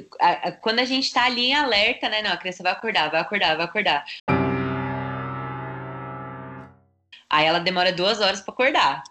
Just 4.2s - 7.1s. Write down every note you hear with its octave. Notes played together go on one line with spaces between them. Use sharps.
C2 F#2 C3 D7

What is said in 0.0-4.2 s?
a, a, quando a gente tá ali em alerta, né? Não, a criança vai acordar, vai acordar, vai acordar.